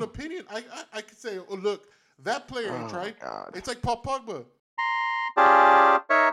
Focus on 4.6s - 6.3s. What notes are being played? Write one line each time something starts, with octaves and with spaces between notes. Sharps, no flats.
A#5 C6
C#4 F4 G4 G#4 D5 A5
D#4 A#4 C#5 E5